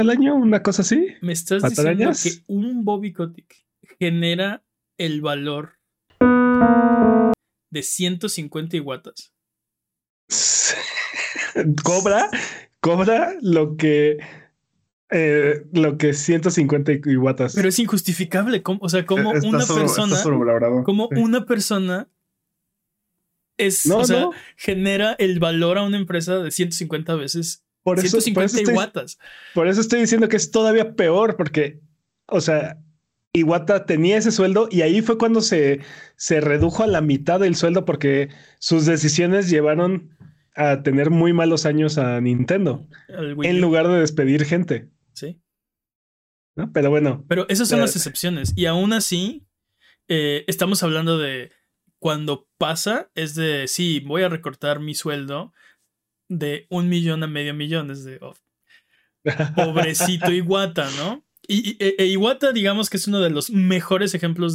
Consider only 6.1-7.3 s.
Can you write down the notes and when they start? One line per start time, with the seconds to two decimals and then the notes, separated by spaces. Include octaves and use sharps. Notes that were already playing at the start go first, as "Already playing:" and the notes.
6.21 B3
6.61 A#3
7.02 A3